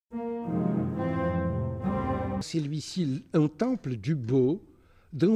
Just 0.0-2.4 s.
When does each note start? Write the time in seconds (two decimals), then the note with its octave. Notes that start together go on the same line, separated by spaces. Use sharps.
0.12 A#3
0.46 F#2 C3 D#3 F3 G#3
0.95 F2 G#2 E3 F3 C4
1.44 A2 C3
1.83 F#1 D2 A#2 G3 C4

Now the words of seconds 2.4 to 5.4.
celui-ci un temple du beau, d'un